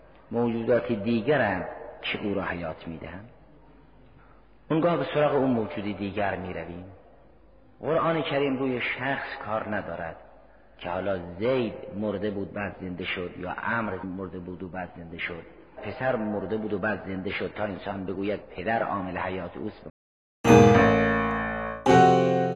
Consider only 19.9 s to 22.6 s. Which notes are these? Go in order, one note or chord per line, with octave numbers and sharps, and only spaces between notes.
B1 E2 G#2 A#3 D#6
A1
F2 C3 C4 F#4 F#5